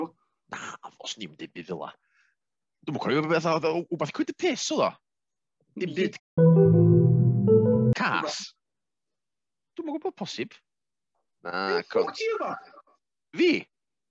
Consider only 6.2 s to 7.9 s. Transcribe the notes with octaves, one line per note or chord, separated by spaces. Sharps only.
E3 B4
G4
A2
F4
B2
G3
A3 A4
B4
B2